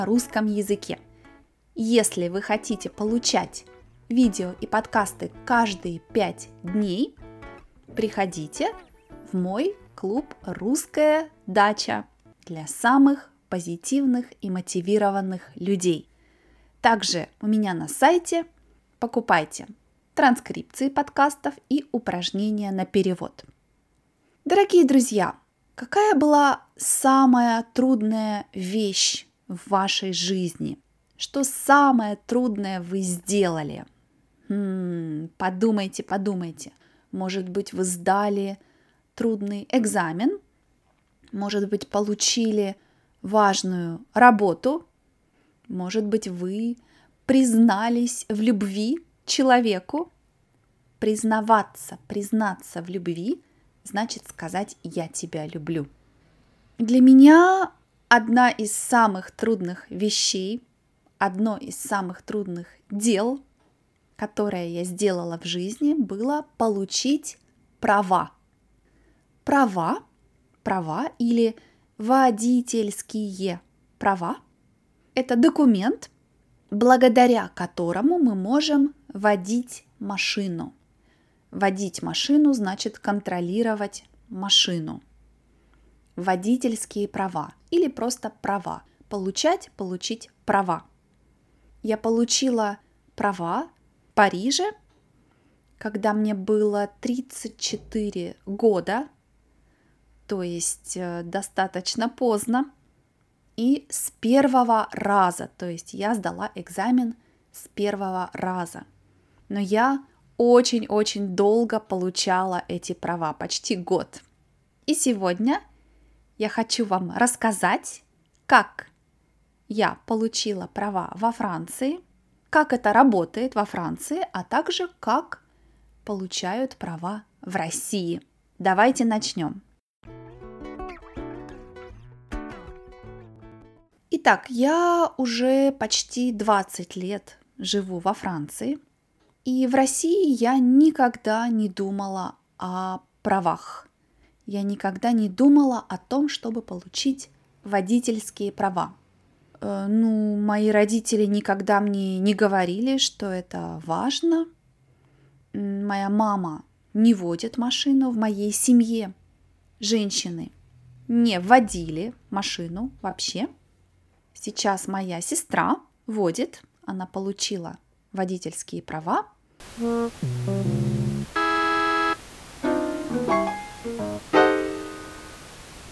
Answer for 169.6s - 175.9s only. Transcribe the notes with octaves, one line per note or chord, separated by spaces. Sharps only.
A#3
B2
G3
C#2
E4 G#4
C4 D4 D#4 F4
D#2 B3
G3 E4 G#5 C#6 C7
G#5
A#3
G#2
D#4 G4 A4 C5 D#5 F#5